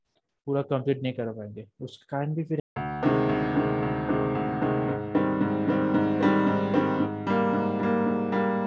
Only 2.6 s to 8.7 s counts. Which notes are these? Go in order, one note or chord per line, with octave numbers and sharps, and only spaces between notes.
D2
C3 D#3 G#3
D2
C3 D#3 G#3
D2
C3 D#3 G#3
D2
C3 D#3 G#3
G#2
D#3 G3 C4
G#2
D#3 G3 C4
G#2
D#3 G3 C4
G#2
D#3 G3 C4
G#2
G3 A#3
G#2
G3 A#3
G#2
G3 A#3